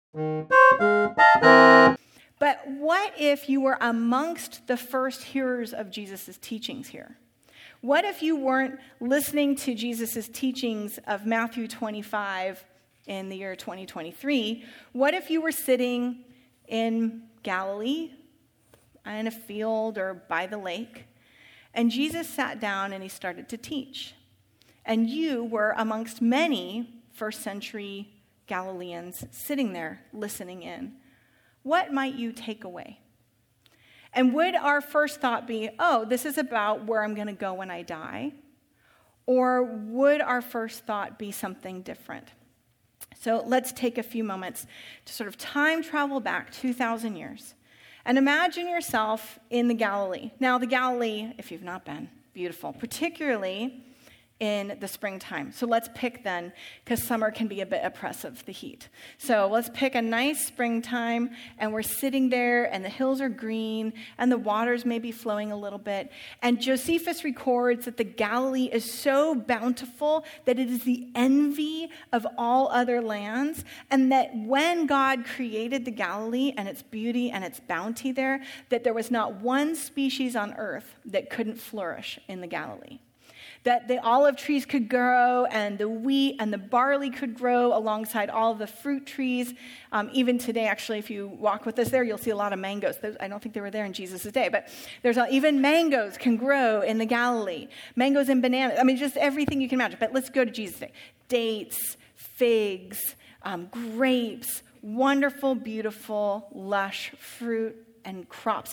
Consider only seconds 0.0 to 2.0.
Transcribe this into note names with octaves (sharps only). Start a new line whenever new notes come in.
D#3
C5 C#5
G#3 F5
D#5 F5 A5 A#5
E3 C4 A#4 G#5 A#5 F#6